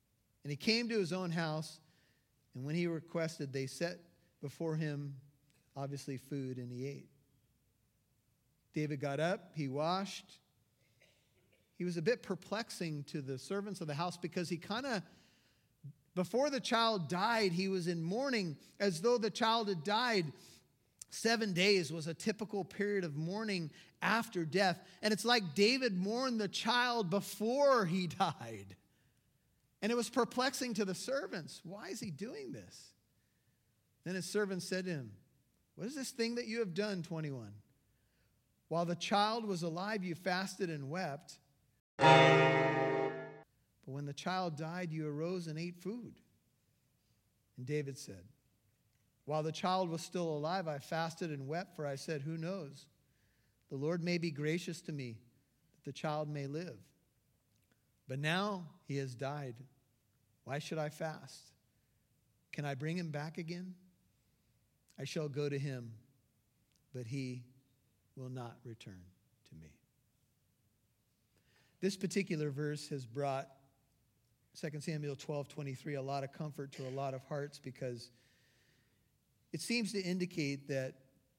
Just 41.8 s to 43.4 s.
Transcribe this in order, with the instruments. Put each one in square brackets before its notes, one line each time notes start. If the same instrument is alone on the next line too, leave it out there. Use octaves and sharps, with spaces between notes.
[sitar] A2 C3 D#3